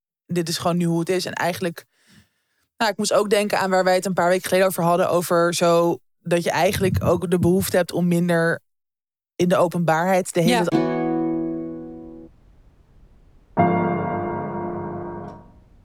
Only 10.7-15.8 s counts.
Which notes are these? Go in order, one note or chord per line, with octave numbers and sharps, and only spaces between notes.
E3 B3 F#4 C#5
G1 G#2 F3 F5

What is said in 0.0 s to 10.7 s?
dit is gewoon nu hoe het is. En eigenlijk, nou, ik moest ook denken aan waar wij het een paar weken geleden over hadden. Over zo dat je eigenlijk ook de behoefte hebt om minder in de openbaarheid de hele Ja.